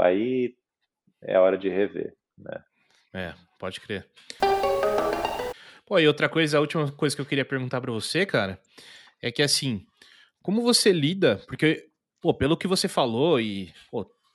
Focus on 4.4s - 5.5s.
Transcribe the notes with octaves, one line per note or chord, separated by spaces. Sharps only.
G4
C#5
G#3
E3
F4
A#5
B4